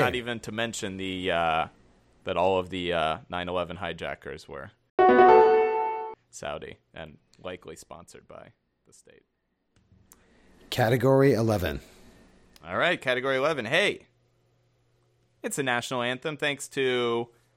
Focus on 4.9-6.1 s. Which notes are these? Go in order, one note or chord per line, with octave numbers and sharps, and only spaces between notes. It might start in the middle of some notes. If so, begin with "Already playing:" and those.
F#4
B3
F#4
A4